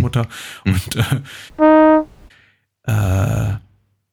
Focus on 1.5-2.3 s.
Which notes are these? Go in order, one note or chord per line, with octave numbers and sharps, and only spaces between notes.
D#4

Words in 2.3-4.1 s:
äh, äh,